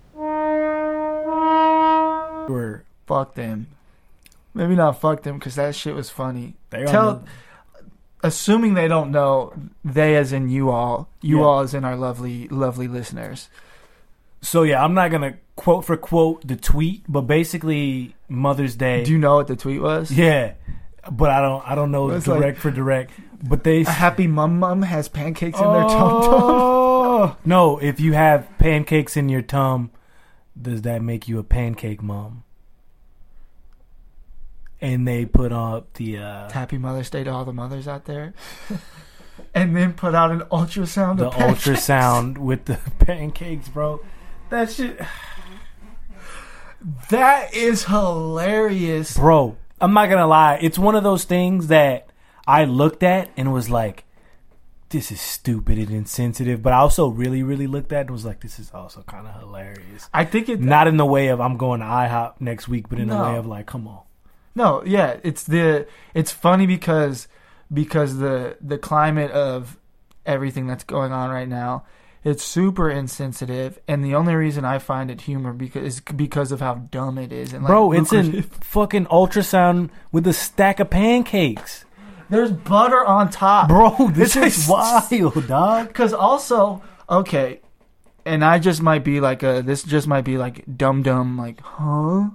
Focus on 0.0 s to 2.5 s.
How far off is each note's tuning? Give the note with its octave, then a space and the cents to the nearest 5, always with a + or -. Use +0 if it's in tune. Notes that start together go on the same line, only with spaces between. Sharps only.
D#4 -20
D#4 +35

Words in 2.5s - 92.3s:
were Fuck them. Maybe not fuck them because that shit was funny. they Tell, on assuming they don't know, they as in you all, you Yeah. all as in our lovely, lovely listeners. So yeah, I'm not gonna quote for quote the tweet, but basically Mother's Day. Do you know what the tweet was? yeah, but I don't I don't know It's direct like- for direct. But they A happy mum mum has pancakes in their tum tum. Oh no! If you have pancakes in your tum, does that make you a pancake mom? And they put up the uh, Happy Mother's Day to all the mothers out there. and then put out an ultrasound the of ultrasound with the pancakes, bro. That shit, That is hilarious. bro. I'm not gonna lie. It's one of those things that I looked at and was like, "This is stupid and insensitive." But I also really, really looked at it and was like, "This is also kind of hilarious." I think it Not in the way of I'm going to IHOP next week, but in the way of like, come on. No, yeah, it's the it's funny because because the the climate of everything that's going on right now, It's super insensitive, and the only reason I find it humor because is because of how dumb it is. And like, Bro, it's a fucking ultrasound with a stack of pancakes. there's butter on top, Bro, this It's is wild, dog. Because also, okay, and I just might be like a this just might be like dumb dumb like huh,